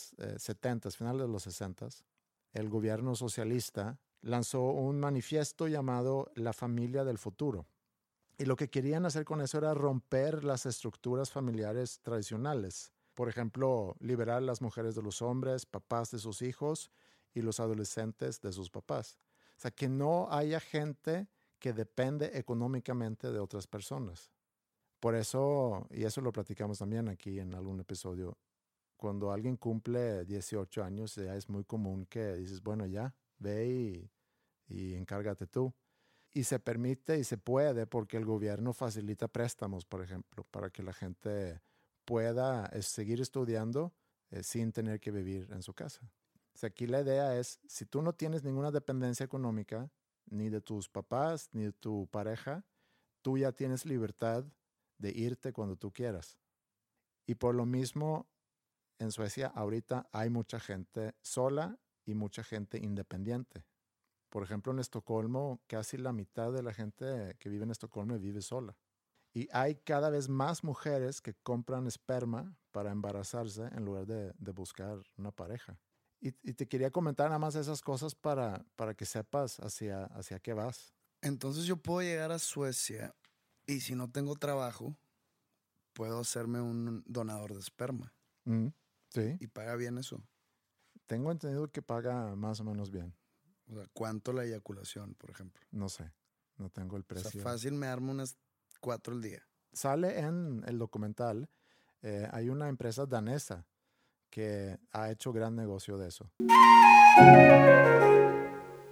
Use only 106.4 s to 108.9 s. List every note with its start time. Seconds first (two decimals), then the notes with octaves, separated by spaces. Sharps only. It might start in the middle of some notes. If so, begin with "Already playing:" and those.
Already playing: A#3 F#4
106.49 A#5
106.55 C6
106.63 A#5
106.83 G#5
107.16 C#3 F#3 C#4 F4 F#5
107.34 D#5
107.50 C#5
107.67 C5
107.84 A#4
108.00 G#4